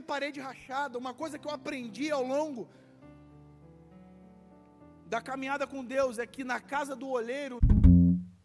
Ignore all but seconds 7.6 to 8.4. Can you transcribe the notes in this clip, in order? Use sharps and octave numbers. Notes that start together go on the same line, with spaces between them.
B2
G#2
E2
F2